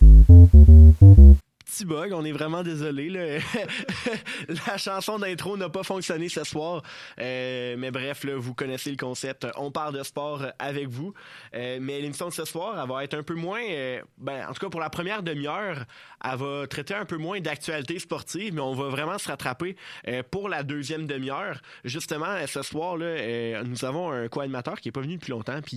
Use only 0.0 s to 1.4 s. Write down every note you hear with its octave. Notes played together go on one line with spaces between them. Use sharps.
G#1
F2
D2
D#2
G2
C#2